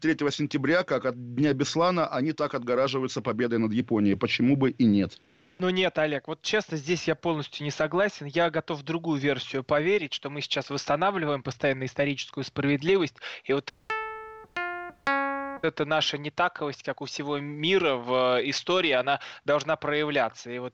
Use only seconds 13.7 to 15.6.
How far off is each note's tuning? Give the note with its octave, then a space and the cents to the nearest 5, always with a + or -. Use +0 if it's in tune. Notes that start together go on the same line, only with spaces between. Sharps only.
A4 -10
F4 +10
C#4 -10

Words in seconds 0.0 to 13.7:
3 сентября, как от Дня Беслана, они так отгораживаются победой над Японией. Почему бы и нет? Ну нет, Олег, вот честно, здесь я полностью не согласен. Я готов в другую версию поверить, что мы сейчас восстанавливаем постоянно историческую справедливость, и вот